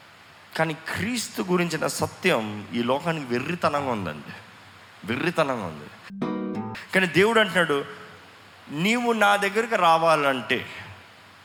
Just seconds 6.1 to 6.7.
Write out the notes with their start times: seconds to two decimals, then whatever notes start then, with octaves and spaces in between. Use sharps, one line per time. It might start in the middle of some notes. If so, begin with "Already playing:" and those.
Already playing: G3
6.22 A#3 D#4 F#4 B4
6.54 A2 G#3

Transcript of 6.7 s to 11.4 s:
కానీ దేవుడు అంటున్నాడు నీవు నా దగ్గరికి రావాలంటే